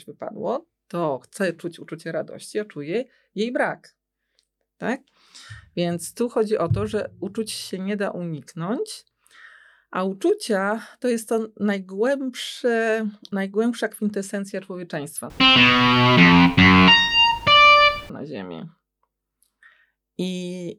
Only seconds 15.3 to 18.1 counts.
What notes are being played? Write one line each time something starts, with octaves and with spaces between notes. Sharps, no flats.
C4
B2
F2
F#2
A#5
D5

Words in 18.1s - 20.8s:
na Ziemi. I